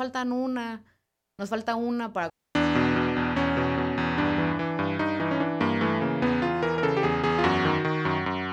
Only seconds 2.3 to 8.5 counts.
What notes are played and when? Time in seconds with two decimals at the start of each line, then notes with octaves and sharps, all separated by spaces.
2.55 E2 D4
2.75 B2
2.96 B2
3.16 E2
3.36 E2 C#4
3.57 B2
3.77 B2
3.98 E2
4.18 G2 D4
4.38 E3
4.59 E3
4.79 G2
4.99 G2 D#4
5.20 E3 D#4
5.31 C#4
5.40 E3 D4
5.60 G2 A#3
5.81 E3 A3
6.01 C#3 A#3
6.22 E2 B3
6.42 E2 F4
6.63 E3 A#4
6.78 A#4
6.83 C#3 A4
6.97 G4
7.03 E2 G#4
7.24 E2 G#4
7.38 F4
7.44 F#2 F#4
7.65 D#3
7.85 D#3
8.05 F#2
8.26 F#2